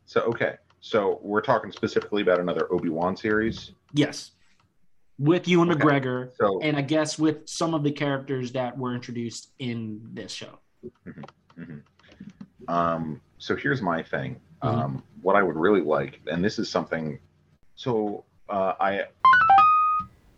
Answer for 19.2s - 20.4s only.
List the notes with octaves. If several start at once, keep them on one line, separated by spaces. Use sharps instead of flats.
C6
F#6
E6
G5
D#6